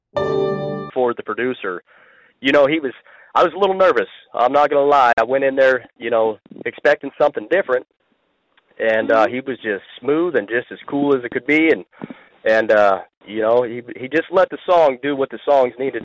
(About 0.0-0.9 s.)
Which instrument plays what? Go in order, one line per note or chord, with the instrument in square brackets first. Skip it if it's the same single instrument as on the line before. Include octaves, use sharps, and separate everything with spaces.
[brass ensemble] D2 C3 G3 D4 G4 [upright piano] D5
[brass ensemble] D2 D3 G3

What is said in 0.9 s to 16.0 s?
Ford the producer you know he was I was a little nervous. I'm not going to lie. I went in there you know expecting something different. And uh he was just smooth and just as cool as it could be. And and uh you know he he just let the song do what the songs needed